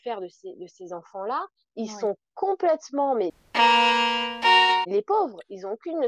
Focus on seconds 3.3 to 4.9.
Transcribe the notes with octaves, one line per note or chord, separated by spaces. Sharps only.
A#3 B4
F#4 A#4